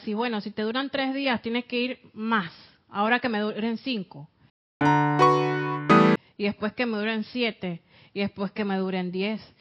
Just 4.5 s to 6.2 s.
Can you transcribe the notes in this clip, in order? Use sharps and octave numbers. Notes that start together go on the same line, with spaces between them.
D3 A#5
F#4 B4 C#6
E3 G3 A3 B3 D#6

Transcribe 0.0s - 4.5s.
Si bueno, si te duran tres días, tienes que ir más. Ahora que me duren cinco.